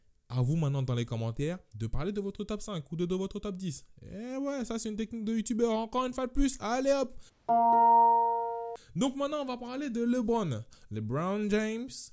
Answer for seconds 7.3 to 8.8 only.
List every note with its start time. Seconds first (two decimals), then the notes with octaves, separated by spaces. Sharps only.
7.49 A#3
7.72 A#4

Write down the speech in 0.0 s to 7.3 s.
à vous maintenant dans les commentaires de parler de votre top 5 ou de, votre top 10. Et eh ouais, ça c'est une technique de youtubeur encore une fois de plus. Allez hop